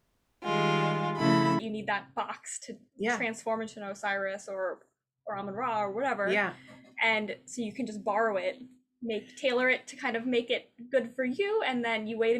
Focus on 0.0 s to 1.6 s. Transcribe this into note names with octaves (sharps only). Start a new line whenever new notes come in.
D#3 G3 G#3 F4
C#3 F3 A3 E4 A4 B5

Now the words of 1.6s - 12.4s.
You need that box to Yeah. transform into an Osiris or or Amun Ra or whatever. Yeah. And so you can just borrow it, make tailor it to kind of make it good for you, and then you wait